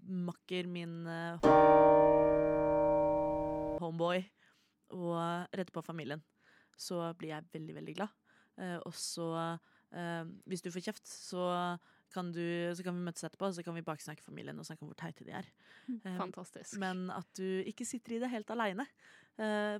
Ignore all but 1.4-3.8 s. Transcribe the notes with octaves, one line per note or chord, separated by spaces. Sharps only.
D#3 D5